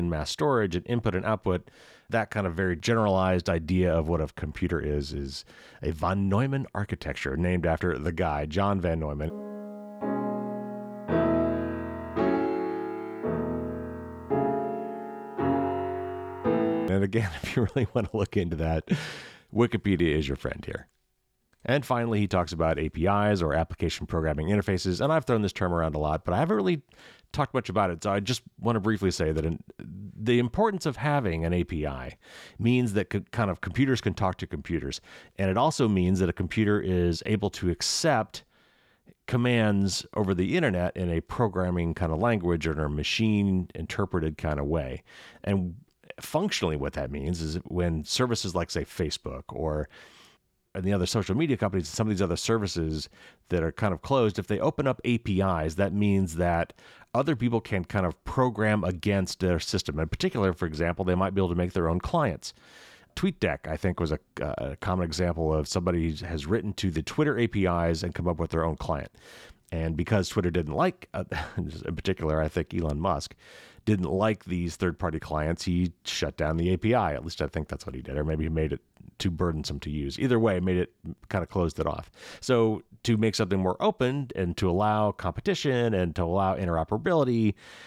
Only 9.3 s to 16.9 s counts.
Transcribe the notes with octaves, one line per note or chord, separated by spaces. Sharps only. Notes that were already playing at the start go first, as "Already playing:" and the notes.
Already playing: G#3 C#4 G#4 B4
B2 G#3 C#4
E2 B2 A3 E4
A2 F#3 A3 C#4
E2 B2 A3
C#3 F#3 A3 D4 G#4
F#2 C#3 F#3 C#4 F#4
A2 E3 B3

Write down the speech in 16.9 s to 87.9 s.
And again, if you really want to look into that, Wikipedia is your friend here. And finally, he talks about APIs or application programming interfaces. And I've thrown this term around a lot, but I haven't really talked much about it. So I just want to briefly say that in, the importance of having an API means that co- kind of computers can talk to computers. And it also means that a computer is able to accept commands over the internet in a programming kind of language or in a machine interpreted kind of way. And functionally, what that means is when services like, say, Facebook or and the other social media companies and some of these other services that are kind of closed, if they open up APIs, that means that other people can kind of program against their system. In particular, for example, they might be able to make their own clients. TweetDeck, I think, was a, a common example of somebody has written to the Twitter APIs and come up with their own client. And because Twitter didn't like, uh, in particular, I think Elon Musk didn't like these third party clients, he shut down the API. At least I think that's what he did. Or maybe he made it too burdensome to use. Either way, made it kind of closed it off. So to make something more open and to allow competition and to allow interoperability,